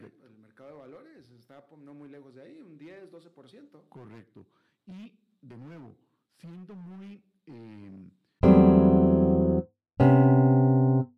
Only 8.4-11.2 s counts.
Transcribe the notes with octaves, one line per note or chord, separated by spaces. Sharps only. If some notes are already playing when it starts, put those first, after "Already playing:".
E2 F#3 G3 A3 B3 C4
C3 B3 C#4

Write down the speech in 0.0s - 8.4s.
correcto. El mercado de valores está no muy lejos de ahí, un 10, 12%. Correcto. Y de nuevo, siendo muy eh,